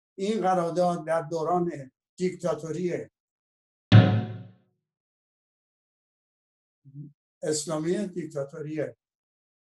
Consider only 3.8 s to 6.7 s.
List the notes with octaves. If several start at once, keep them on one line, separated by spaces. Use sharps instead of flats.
A2 C3 D#3 F#3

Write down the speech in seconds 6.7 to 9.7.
اسلامی دیکتاتوری